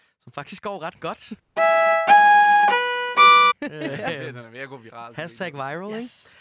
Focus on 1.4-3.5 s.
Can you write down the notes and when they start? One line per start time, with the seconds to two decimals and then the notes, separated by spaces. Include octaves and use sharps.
1.57 E5 G#5
2.08 G#5
2.71 B4
3.17 B4 D6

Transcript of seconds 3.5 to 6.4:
Ja, øh, den er ved at gå viral. hashtag viral, yes.